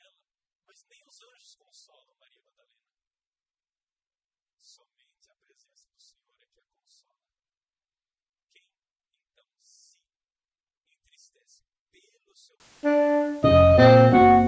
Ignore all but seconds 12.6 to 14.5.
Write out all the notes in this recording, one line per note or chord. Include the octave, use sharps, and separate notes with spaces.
D4
F1 C#3 D#5
A#2 C4
F#1 A#3 C4 F#4